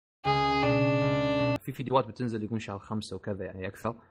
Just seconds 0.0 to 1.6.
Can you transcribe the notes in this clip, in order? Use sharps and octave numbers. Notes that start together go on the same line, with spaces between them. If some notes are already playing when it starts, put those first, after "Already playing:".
C#2 G#4
B2 G#3 D4
C#2
B2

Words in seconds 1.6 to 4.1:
في فيديوهات بتنزل يكون شهر خمسة وكذا يعني أكثر